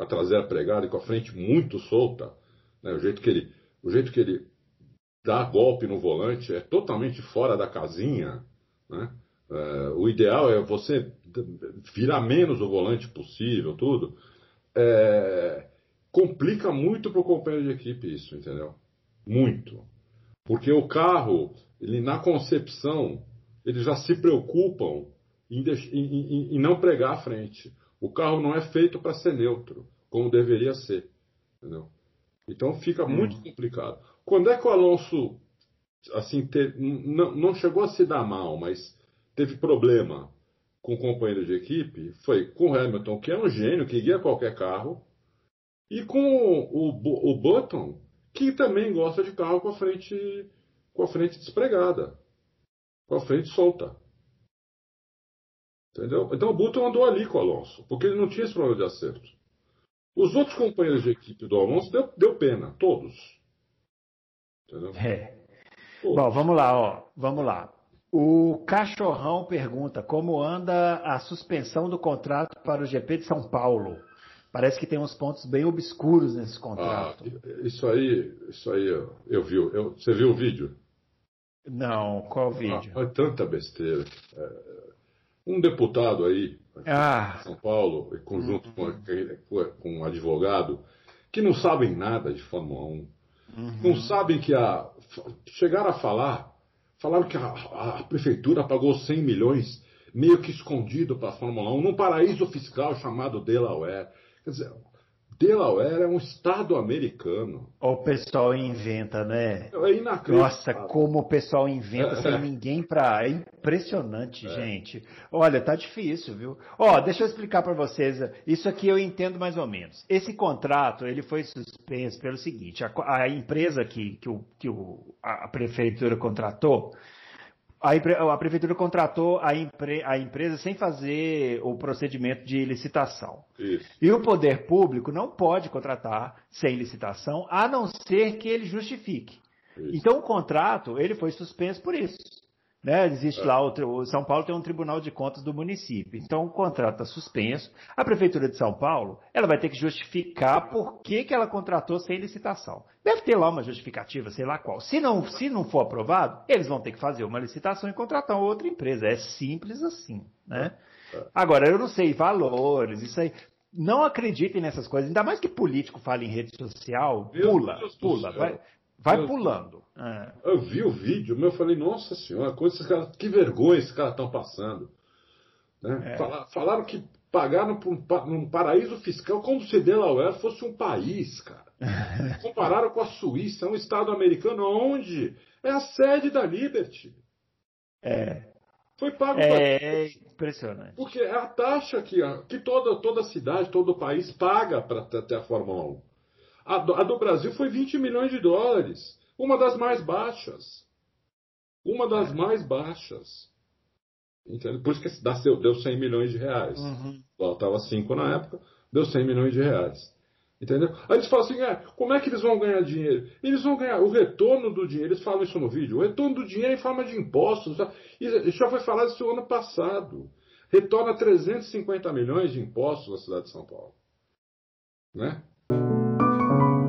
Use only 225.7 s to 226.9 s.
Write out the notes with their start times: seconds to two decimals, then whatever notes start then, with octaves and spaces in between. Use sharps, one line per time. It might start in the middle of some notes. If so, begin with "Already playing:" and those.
Already playing: B2 D3
225.90 A3
226.20 B3 D6
226.40 C#6
226.50 C#3
226.60 B5